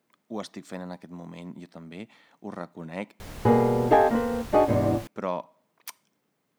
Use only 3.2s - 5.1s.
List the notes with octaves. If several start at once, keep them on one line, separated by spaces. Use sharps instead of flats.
B2 G3 A#3 G#4 B4
C4 G4 A4 D#5 F5 G#5
A#3 C4 B4
D4 D#4 F#4 G#4 B4 D#5
E2 G#2 C3 B3 D4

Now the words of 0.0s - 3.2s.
ho estic fent en aquest moment, jo també ho reconec,